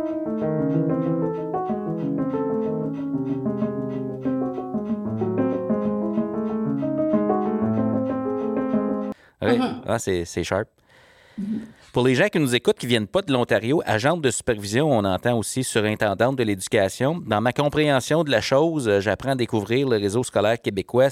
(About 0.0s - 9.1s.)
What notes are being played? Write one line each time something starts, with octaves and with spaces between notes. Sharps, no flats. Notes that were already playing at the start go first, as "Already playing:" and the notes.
Already playing: D#4 E4
D#4
A3
D#3
C#3
E3
C4
E3
A4
D#4
F#4
G#3
E3
C#3
C4
A4
A3
D#3
C#4
C#4
C3
C3
G#3
G#3
C3
C3
C4
C4
F#4
F#4
G#3
G#3
A2
F#3
C4
C4
G#3
G#3
E4
G#3
A3
A3
C#3
D#4
D#4
G#3
F#4
A3
A2
C4
C4
C4
G#4
A3
C4
G#3
C4